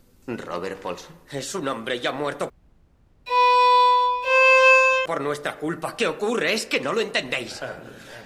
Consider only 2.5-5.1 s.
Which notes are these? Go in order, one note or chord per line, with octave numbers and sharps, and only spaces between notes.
B4
C5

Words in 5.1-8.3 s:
por nuestra culpa. ¿Qué ocurre? Es que no lo entendéis.